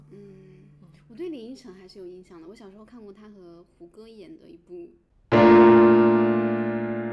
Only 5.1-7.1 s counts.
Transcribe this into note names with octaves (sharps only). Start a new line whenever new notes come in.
A#2 A3 D4 F4 A#4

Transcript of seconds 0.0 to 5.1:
嗯，我对林依晨还是有印象的。我小时候看过她和胡歌演的一部